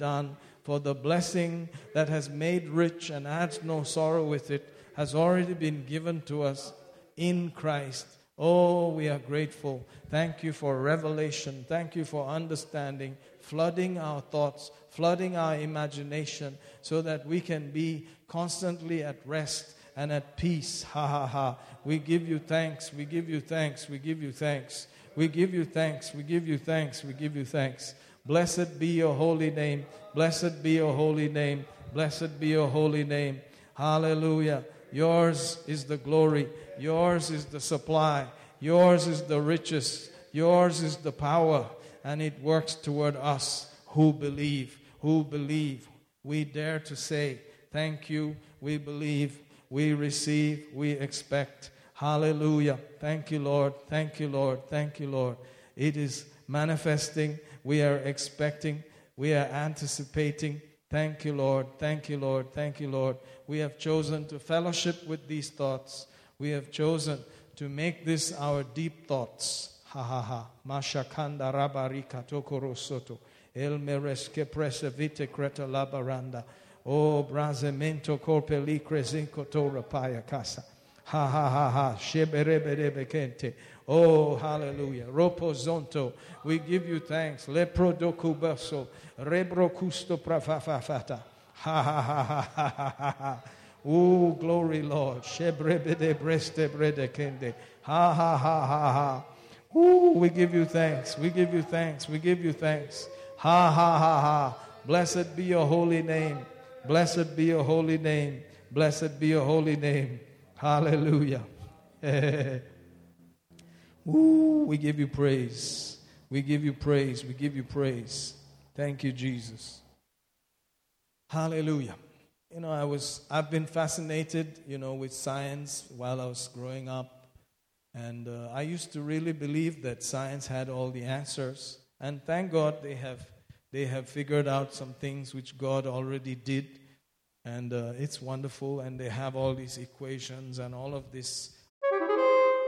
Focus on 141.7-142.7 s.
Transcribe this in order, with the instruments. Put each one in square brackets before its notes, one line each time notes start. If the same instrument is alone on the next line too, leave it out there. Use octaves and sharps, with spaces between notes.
[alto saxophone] C#5
G4
E4
G#4
C5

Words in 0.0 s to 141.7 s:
done, for the blessing that has made rich and adds no sorrow with it has already been given to us in Christ. Oh, we are grateful. Thank you for revelation. Thank you for understanding, flooding our thoughts, flooding our imagination, so that we can be constantly at rest and at peace. Ha ha ha. We give you thanks. We give you thanks. We give you thanks. We give you thanks. We give you thanks. We give you thanks. Blessed be your holy name. Blessed be your holy name. Blessed be your holy name. Hallelujah. Yours is the glory. Yours is the supply. Yours is the riches. Yours is the power. And it works toward us who believe. Who believe. We dare to say, Thank you. We believe. We receive. We expect. Hallelujah. Thank you, Lord. Thank you, Lord. Thank you, Lord. It is manifesting. We are expecting. We are anticipating. Thank you, Lord. Thank you, Lord. Thank you, Lord. We have chosen to fellowship with these thoughts. We have chosen to make this our deep thoughts. Ha ha ha. Mashakanda rabarika tokorosoto. El meresque prese vite creta labaranda. Oh, o brazemento corpeli cresinco tora paya casa. Ha ha ha ha. Shebereberebekente. Oh, hallelujah. Roposonto. We give you thanks. Lepro dokubaso. Rebro custo pravafafata. Ha ha ha ha ha ha ha. Oh, glory, Lord. Shebrebede breste bredekende. Ha ha ha ha ha. Ooh, we give you thanks. We give you thanks. We give you thanks. Ha ha ha ha. Blessed be your holy name. Blessed be your holy name. Blessed be your holy name. Hallelujah. Ooh, we give you praise. We give you praise. We give you praise. Thank you, Jesus. Hallelujah. You know, I was I've been fascinated, you know, with science while I was growing up. And uh, I used to really believe that science had all the answers. And thank God they have, they have figured out some things which God already did. And uh, it's wonderful. And they have all these equations and all of this